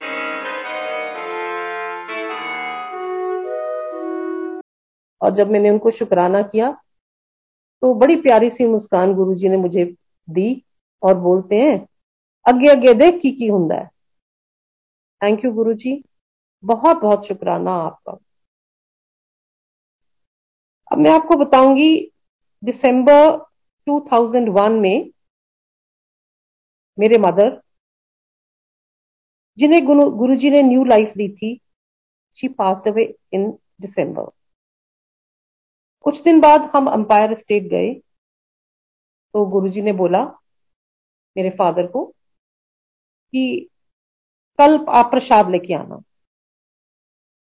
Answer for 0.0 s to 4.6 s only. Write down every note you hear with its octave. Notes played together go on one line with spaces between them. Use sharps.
G2 D#3 G#3 C4 C#4 D#4
B3 D#4 C5
G2 D#3 A#3 B4 D#5 F#5
F3 F4 A4
A3 E4
D#2 G3 G#4 F#5
F#4 G#4
B4 D#5
E4 F#4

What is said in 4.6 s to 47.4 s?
और जब मैंने उनको शुक्राना किया तो बड़ी प्यारी सी मुस्कान गुरु जी ने मुझे दी और बोलते हैं, अगे अगे देख की की है। थैंक यू गुरु जी बहुत बहुत शुक्राना आपका। अब मैं आपको बताऊँगी, दिसंबर 2001 में मेरे मदर, जिन्हें गुरु जी ने न्यू लाइफ दी थी, she passed away in December कुछ दिन बाद हम अंपायर स्टेट गए तो गुरुजी ने बोला मेरे फादर को कि कल आप प्रसाद लेके आना।